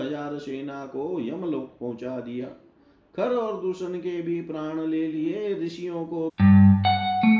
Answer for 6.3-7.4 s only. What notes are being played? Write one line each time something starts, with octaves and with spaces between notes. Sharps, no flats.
G2
F#5
A3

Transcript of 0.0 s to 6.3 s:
हज़ार सेना को यमलोक पहुँचा दिया। खर और दूषण के भी प्राण ले लिए, ऋषियों को